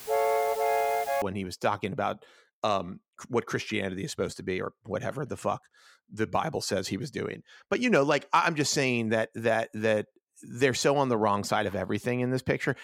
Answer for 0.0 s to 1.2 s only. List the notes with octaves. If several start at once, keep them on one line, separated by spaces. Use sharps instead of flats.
A4 C#5 F5 G#5
A4 C#5 F5 G#5
C#5 F5 G#5